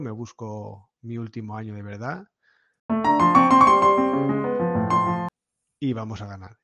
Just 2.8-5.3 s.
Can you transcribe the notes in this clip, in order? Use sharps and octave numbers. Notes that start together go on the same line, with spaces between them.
A3
D3 A#5
F3 C6
C4 C#6
C4 C6
C#6
G3 C6
G3 C6
C4
C#3
G#3
B3
F3
A2
F3 C6
F3